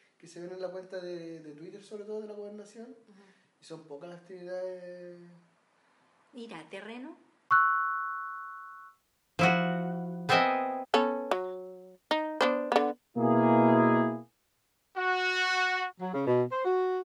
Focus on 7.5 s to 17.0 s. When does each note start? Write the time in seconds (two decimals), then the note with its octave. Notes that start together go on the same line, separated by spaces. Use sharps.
7.51 C#6 E6 F#6
9.39 F3 E4 F#4
10.29 B3 C4 A#4 D#5 E5 G#5
10.94 B3 C#4 A4
11.31 F#3
12.11 D#4
12.41 B3 D4 C5
12.72 D3 B3
13.17 B2 A#3 E4 G#4
14.97 F#4
16.01 F#3
16.13 C#3
16.27 B2
16.52 C5
16.65 F#4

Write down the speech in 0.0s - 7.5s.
que se ven en la cuenta de, de Twitter, sobre todo de la gobernación, y son pocas las actividades. Ir a terreno.